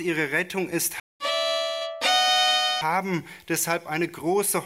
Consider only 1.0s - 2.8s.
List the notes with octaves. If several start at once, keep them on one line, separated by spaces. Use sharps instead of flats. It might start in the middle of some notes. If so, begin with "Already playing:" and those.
D5 E5
D#5 F#5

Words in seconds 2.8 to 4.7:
haben deshalb eine große